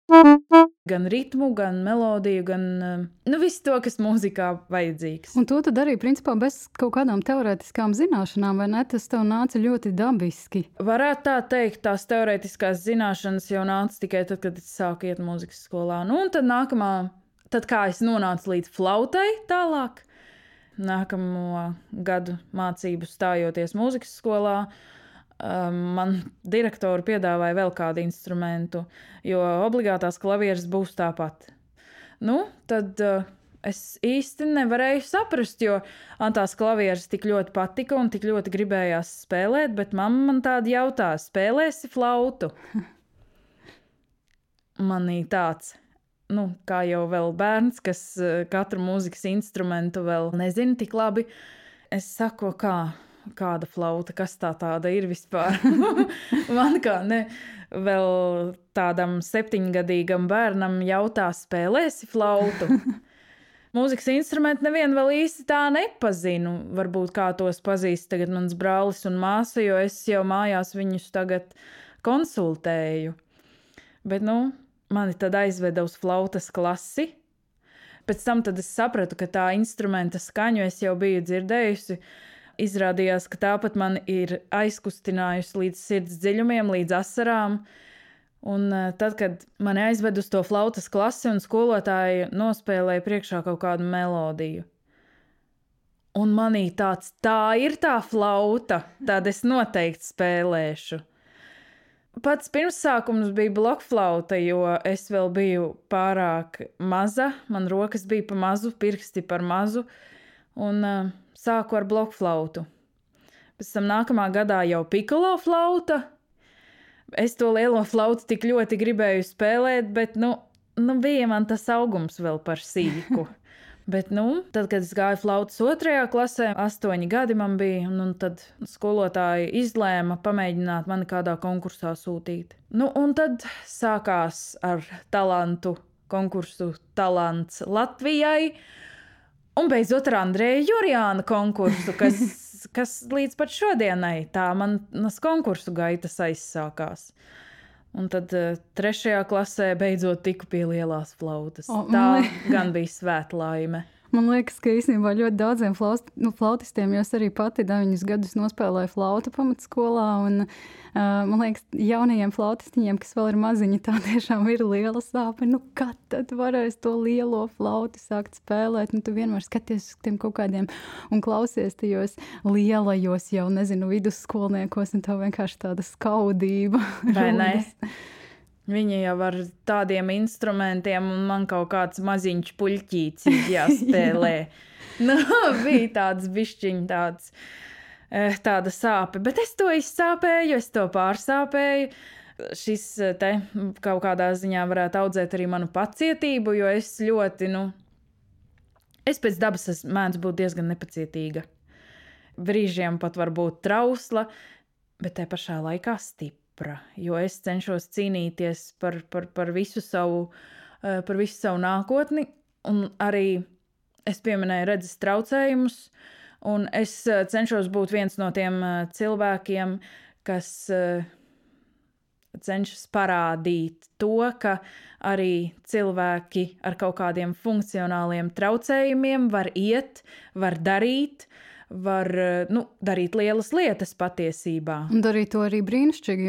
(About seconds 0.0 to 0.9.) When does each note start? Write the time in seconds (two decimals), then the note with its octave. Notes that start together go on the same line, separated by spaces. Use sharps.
0.12 E4
0.24 D4
0.53 E4